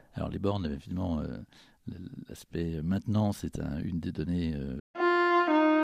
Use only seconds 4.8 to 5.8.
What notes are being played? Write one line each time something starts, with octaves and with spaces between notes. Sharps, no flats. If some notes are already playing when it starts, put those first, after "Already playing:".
F4
D#4